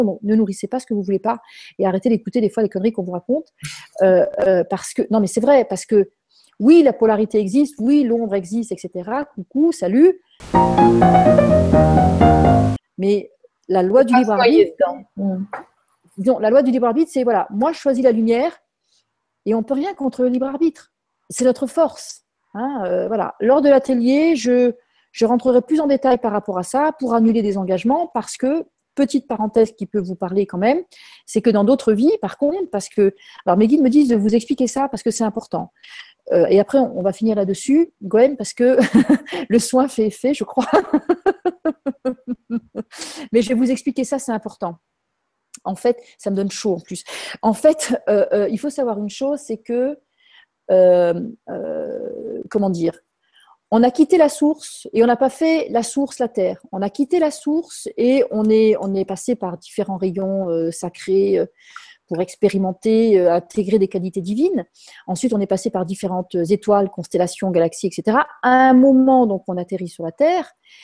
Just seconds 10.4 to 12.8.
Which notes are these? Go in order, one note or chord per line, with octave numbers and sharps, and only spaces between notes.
A#1 A#5
A#2 F3 G#5
A#1 F#5
F#5
A#2 F3 D#5
D5
F1 D#5
D#2 D#3 D#5
F1 F#5
D#2 D#3 F5
G#1 F5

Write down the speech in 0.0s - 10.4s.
Donc, ne nourrissez pas ce que vous ne voulez pas et arrêtez d'écouter des fois les conneries qu'on vous raconte. Euh, euh, parce que, non, mais c'est vrai, parce que oui, la polarité existe, oui, l'ombre existe, etc. Coucou, salut,